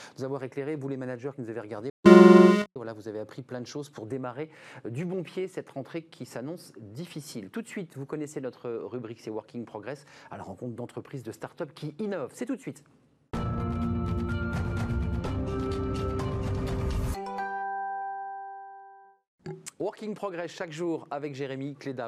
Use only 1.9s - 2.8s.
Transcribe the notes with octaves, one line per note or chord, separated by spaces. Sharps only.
F#3 G#3 F4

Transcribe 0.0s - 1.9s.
nous avoir éclairé, vous les managers qui nous avez regardé.